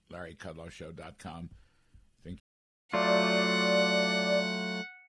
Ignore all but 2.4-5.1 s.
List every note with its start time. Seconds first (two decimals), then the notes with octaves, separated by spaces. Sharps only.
2.93 F#3 A3 F4 D5 F#5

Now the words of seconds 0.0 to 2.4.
LarryKudlowShow.com. I think